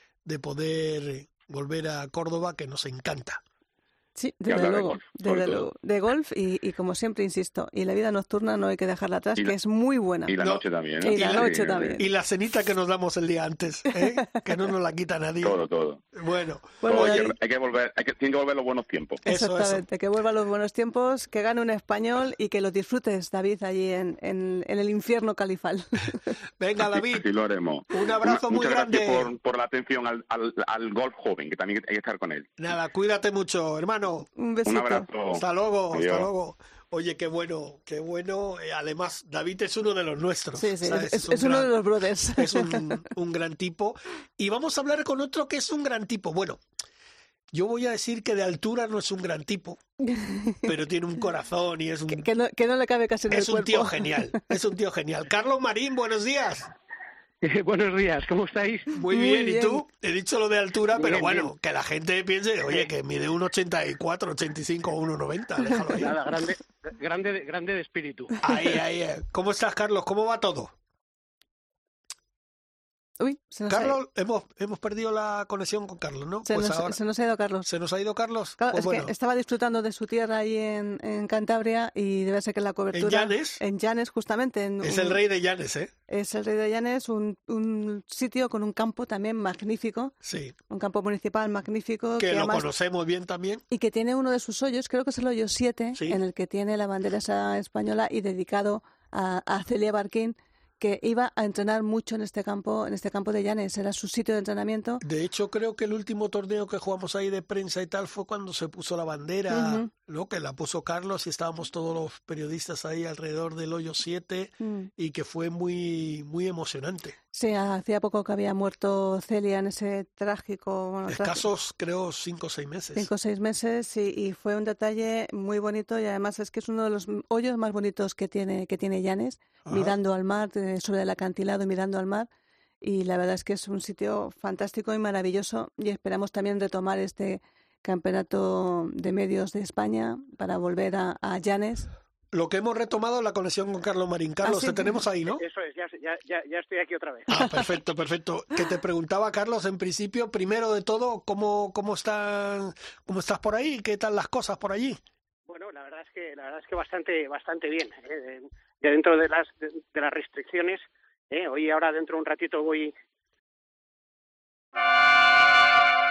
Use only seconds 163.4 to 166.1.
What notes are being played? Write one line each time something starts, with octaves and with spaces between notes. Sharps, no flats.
C4 F4 D5 F5 F#5